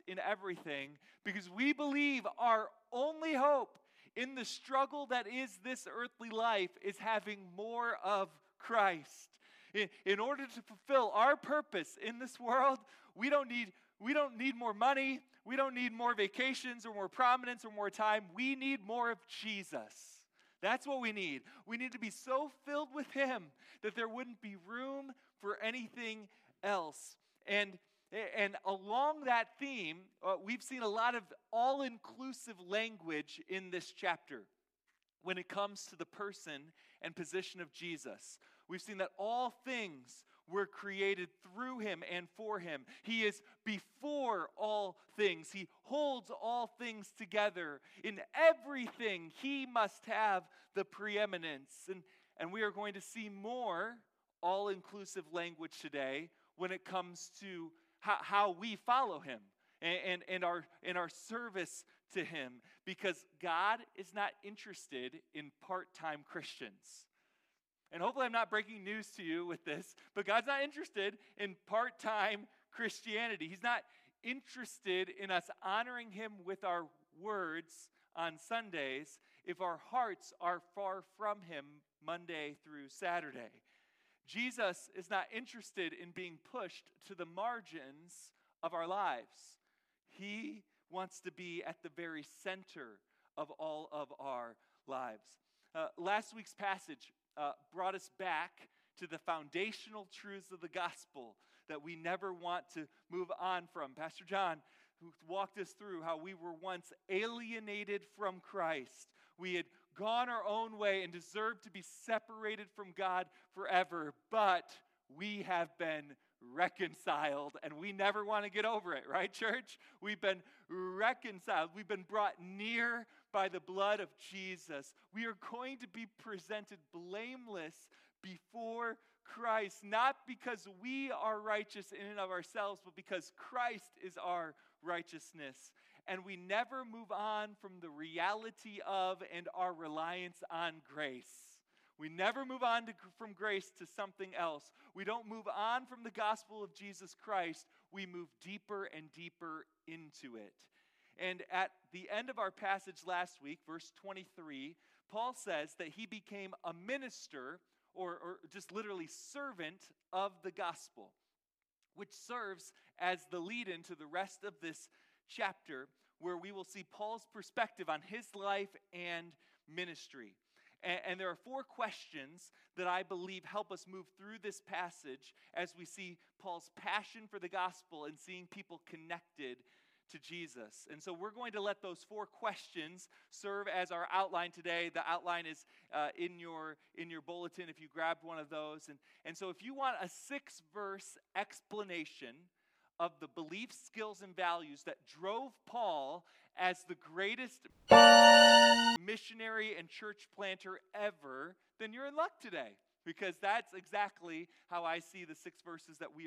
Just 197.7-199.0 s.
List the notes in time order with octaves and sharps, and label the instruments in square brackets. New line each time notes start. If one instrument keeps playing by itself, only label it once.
[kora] A#3 [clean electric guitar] C#5 F5 A5 [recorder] D5 [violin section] A#5 F#6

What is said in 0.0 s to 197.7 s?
in everything, because we believe our only hope in the struggle that is this earthly life is having more of Christ. In, in order to fulfill our purpose in this world, we don't need we don't need more money, we don't need more vacations or more prominence or more time. We need more of Jesus. That's what we need. We need to be so filled with Him that there wouldn't be room for anything else. And and along that theme, uh, we've seen a lot of all inclusive language in this chapter when it comes to the person and position of Jesus. We've seen that all things were created through him and for him. He is before all things, he holds all things together. In everything, he must have the preeminence. And, and we are going to see more all inclusive language today when it comes to how, how we follow him and, and, and, our, in our service to him because God is not interested in part time Christians. And hopefully, I'm not breaking news to you with this, but God's not interested in part time Christianity. He's not interested in us honoring Him with our words on Sundays if our hearts are far from Him Monday through Saturday. Jesus is not interested in being pushed to the margins of our lives. He wants to be at the very center of all of our lives. Uh, last week's passage uh, brought us back to the foundational truths of the gospel that we never want to move on from. Pastor John who walked us through how we were once alienated from Christ. We had gone our own way and deserved to be separated from God forever, but we have been reconciled and we never want to get over it, right, church? We've been reconciled. We've been brought near by the blood of Jesus. We are going to be presented blameless before Christ, not because we are righteous in and of ourselves, but because Christ is our righteousness. And we never move on from the reality of and our reliance on grace. We never move on to, from grace to something else. We don't move on from the gospel of Jesus Christ. We move deeper and deeper into it. And at the end of our passage last week, verse 23, Paul says that he became a minister or, or just literally servant of the gospel, which serves as the lead in to the rest of this chapter, where we will see Paul's perspective on his life and ministry. And, and, there are four questions that I believe help us move through this passage as we see Paul's passion for the gospel and seeing people connected to Jesus. And so we're going to let those four questions serve as our outline today. The outline is uh, in, your, in your bulletin if you grabbed one of those. And, and so if you want a six verse explanation of the beliefs, skills, and values that drove Paul as the greatest